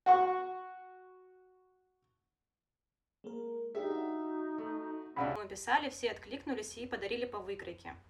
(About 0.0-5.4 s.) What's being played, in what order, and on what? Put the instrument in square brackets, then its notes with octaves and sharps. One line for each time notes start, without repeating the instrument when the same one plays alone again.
[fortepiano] F#4 F#5 C#6
[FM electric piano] G#3 A#3 A#4
[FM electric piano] D4 G4 G#4 [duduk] D#4 [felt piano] E5
[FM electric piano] F#4
[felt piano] A3
[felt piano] C#2 C3 D4 [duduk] C#4 [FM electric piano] F#5 B5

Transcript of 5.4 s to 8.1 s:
мы писали, все откликнулись и подарили по выкройке.